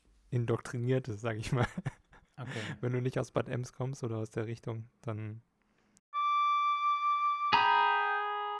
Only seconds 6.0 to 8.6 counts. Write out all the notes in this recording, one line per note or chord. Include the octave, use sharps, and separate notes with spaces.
D6
G#4 G5 A#5 B5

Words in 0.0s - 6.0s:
indoktriniert ist, sag ich mal. Okay. Wenn du nicht aus Bad Ems kommst oder aus der Richtung, dann